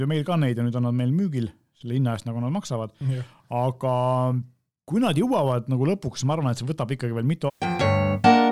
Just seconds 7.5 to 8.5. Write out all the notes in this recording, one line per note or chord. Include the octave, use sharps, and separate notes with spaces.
E2 F3 G5
D2 G2 C#5
G#3 A#3 D4 A#4 F#5 A5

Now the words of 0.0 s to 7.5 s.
ju meil ka neid ja nüüd on nad meil müügil selle hinna eest, nagu nad maksavad. aga kui nad jõuavad nagu lõpuks, ma arvan, et see võtab ikkagi veel mitu